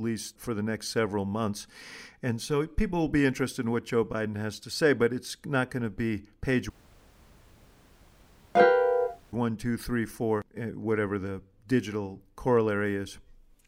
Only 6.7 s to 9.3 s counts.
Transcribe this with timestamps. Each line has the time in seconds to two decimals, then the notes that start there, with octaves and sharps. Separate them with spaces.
8.55 G4 A#4 B4 F5